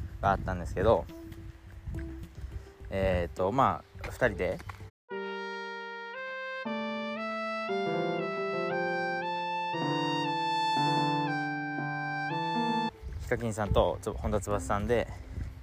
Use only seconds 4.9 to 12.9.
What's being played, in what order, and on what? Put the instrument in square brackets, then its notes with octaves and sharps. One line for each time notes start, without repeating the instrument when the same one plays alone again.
[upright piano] G3 [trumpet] A#4
[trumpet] C5
[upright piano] A3 [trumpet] D5
[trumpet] E5
[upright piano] G3 [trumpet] F5
[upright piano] E3
F3
[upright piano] G3 [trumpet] E5
[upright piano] G3
F3
[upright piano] F3 [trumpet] G5
[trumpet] A5
[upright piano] E3 [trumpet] A#5
[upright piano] D3
E3
[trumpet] A5
[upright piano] D3
E3
D3
[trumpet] G5
[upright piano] D3
[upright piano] E3 [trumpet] A5
[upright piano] A#3
A3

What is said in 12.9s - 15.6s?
ヒカキンさんと本田翼さんで